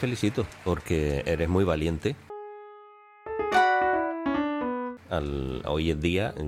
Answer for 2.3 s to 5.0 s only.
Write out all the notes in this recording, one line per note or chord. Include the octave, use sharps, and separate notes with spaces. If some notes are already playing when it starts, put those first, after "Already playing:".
Already playing: G#4
A4
G#4
F#4 D5 F#5 B5
F#4
E4
C#4
D4
B3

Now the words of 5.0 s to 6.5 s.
al hoy en día